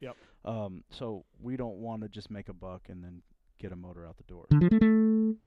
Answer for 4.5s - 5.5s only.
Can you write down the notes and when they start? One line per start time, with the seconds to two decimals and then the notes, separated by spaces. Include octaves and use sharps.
4.51 D3
4.61 F3
4.71 A3
4.81 A3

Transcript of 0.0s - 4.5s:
Yep. Um, so we don't want to just make a buck and then get a motor out the door.